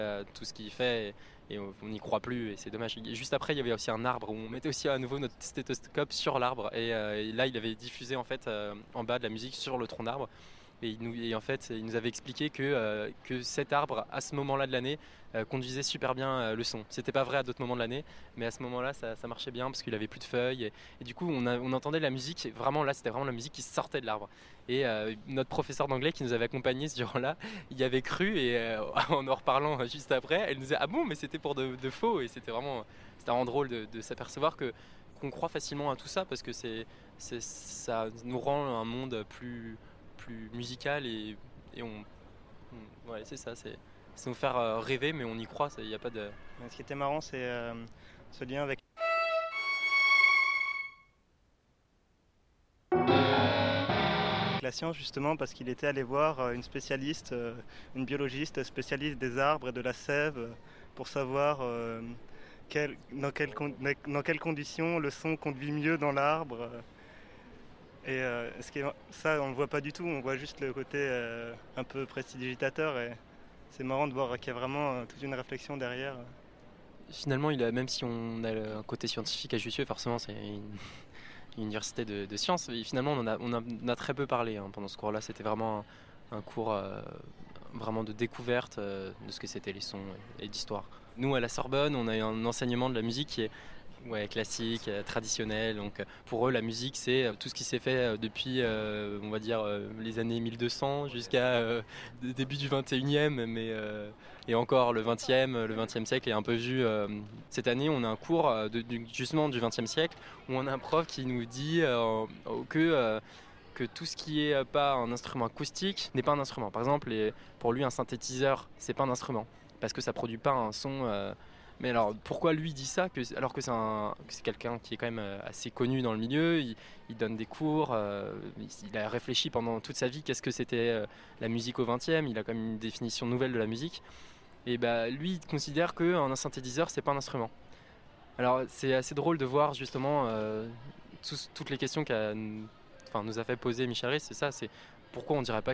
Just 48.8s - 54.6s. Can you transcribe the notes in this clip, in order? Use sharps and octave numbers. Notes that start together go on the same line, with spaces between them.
E5
C#6
E2 F#4
C#3 C4 C#4 F#4 E5
G1 G#5
C#2 F3 G3